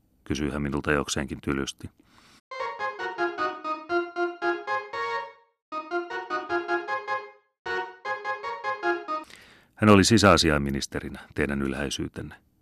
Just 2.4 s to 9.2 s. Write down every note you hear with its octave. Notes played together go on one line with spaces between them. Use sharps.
C5
A#4 C#5
G#4 C5
F#4 A#4
F4 G#4
D#4 F#4
D#4
F4
F4
F4 G#4
G#4 C5
A#4 C#5
D#4
F4
F#4 A#4
D#4 F#4
F4 G#4
F4 G#4
G#4 C5
G#4 C5
F#4 A#4
G#4 C5
G#4 C5
A#4 C#5
G#4 C5
F4 G#4
D#4